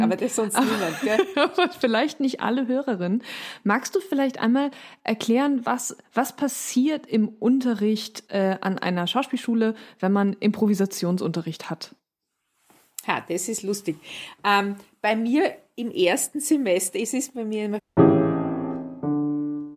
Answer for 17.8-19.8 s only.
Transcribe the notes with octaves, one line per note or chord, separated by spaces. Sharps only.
G#1 A2 C#3 E3 G4 G#4
D3